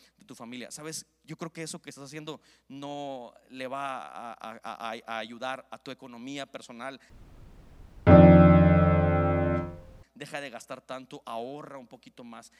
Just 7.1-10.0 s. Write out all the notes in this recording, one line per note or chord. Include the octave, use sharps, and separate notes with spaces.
F2 D#3 D4